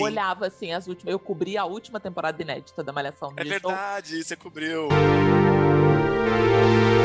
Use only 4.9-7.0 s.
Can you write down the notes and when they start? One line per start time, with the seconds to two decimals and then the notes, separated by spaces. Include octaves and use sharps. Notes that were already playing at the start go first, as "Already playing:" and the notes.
Already playing: G2 D3 F4 G4 A4 A#4
5.19 F4 A4
5.89 A2 G4 A#4
6.25 F4 A4
6.61 G4 A#4